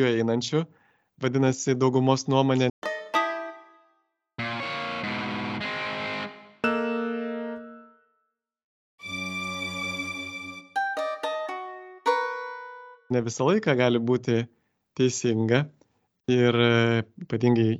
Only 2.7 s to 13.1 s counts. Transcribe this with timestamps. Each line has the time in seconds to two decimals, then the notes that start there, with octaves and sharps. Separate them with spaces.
2.83 A4 D#5
3.14 E4 G4 A5 D#6 B6
4.39 A#2
4.60 A#3 C#5
5.03 G#2 B2
5.61 G#3 C4
6.64 A#3 A4 D#5 E6 F#6 E7
9.04 F#2 C#4 D6
10.76 G5
10.97 D5 D#5
11.23 D#5 A5
11.49 F#4
12.06 A#4 B4 C#6